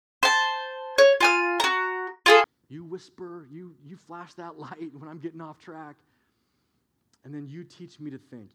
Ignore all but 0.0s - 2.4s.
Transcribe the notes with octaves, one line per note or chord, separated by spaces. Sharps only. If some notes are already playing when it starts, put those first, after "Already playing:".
C5 A5
C#5
F4 G#5 F6
F#4 A#5
F4 G#4 A4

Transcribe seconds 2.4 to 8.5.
You whisper. You, you flash that light when I'm getting off track. And then you teach me to think.